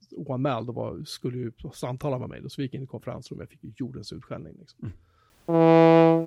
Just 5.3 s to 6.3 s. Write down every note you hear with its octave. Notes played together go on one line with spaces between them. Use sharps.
E3